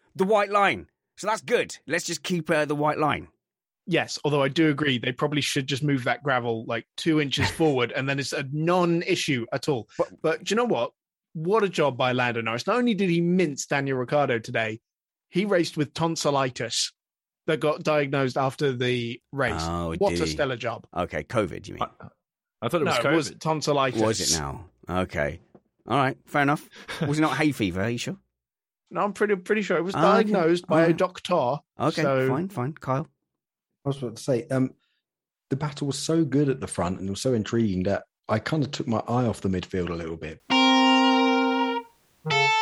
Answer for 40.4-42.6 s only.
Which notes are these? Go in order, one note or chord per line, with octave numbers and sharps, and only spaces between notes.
C4 A#4
D#3
C#3 A4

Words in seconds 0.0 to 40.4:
The white line. So that's good. Let's just keep uh, the white line. Yes, although I do agree they probably should just move that gravel like two inches forward, and then it's a non-issue at all. But, but do you know what? What a job by Lando Norris! Not only did he mince Daniel Ricciardo today, he raced with tonsillitis that got diagnosed after the race. Oh, what a stellar job! Okay, COVID, you mean? I, I thought it was no, COVID. It was tonsillitis. Was it now? Okay, all right, fair enough. was it not hay fever? Are you sure? No, I'm pretty pretty sure it was diagnosed okay. by right. a doctor. Okay, so... fine, fine, Kyle. I was about to say, um, the battle was so good at the front and it was so intriguing that I kind of took my eye off the midfield a little bit.